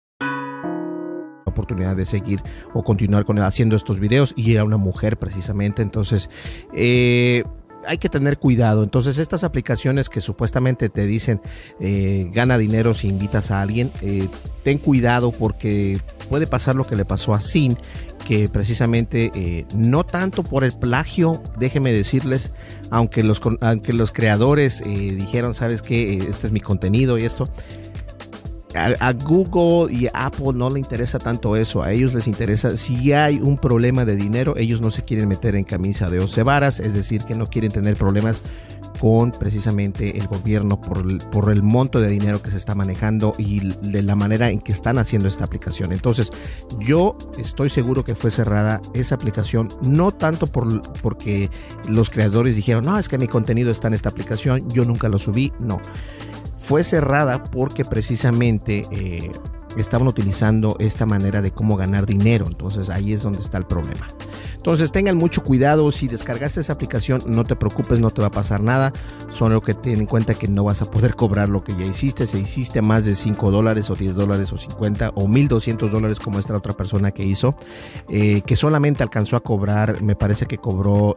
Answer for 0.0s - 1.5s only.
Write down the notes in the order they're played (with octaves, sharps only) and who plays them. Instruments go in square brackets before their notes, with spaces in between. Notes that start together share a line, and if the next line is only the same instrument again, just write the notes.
[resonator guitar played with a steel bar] C#3 C#4 B4 [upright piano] F#6
[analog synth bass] F3 [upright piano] D#4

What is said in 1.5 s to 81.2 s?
oportunidad de seguir o continuar con haciendo estos videos. Y era una mujer precisamente. Entonces, hay que tener cuidado. Entonces, estas aplicaciones que supuestamente te dicen eh, gana dinero si invitas a alguien, eh, ten cuidado porque puede pasar lo que le pasó a Sin, que precisamente eh, no tanto por el plagio, déjeme decirles, aunque los, aunque los creadores dijeron, sabes que este es mi contenido y esto, a, Google y Apple no le interesa tanto eso, a ellos les interesa si hay un problema de dinero, ellos no se quieren meter en camisa de once varas, es decir, que no quieren tener problemas con precisamente el gobierno por el, por el monto de dinero que se está manejando y de la manera en que están haciendo esta aplicación. Entonces, yo estoy seguro que fue cerrada esa aplicación, no tanto por, porque los creadores dijeron, no, es que mi contenido está en esta aplicación, yo nunca lo subí, no fue cerrada porque precisamente eh, estaban utilizando esta manera de cómo ganar dinero. Entonces ahí es donde está el problema. Entonces tengan mucho cuidado, si descargaste esa aplicación no te preocupes, no te va a pasar nada, solo que ten en cuenta que no vas a poder cobrar lo que ya hiciste, si hiciste más de 5 dólares o 10 dólares o 50 o 1200 dólares como esta otra persona que hizo, eh, que solamente alcanzó a cobrar, me parece que cobró,